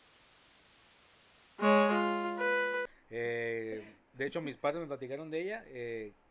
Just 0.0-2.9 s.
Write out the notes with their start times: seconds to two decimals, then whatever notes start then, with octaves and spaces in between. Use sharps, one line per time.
1.60 G#3 C#5
1.92 F4
2.39 B4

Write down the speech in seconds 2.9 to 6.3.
Eh, de hecho, mis padres me platicaron de ella, eh,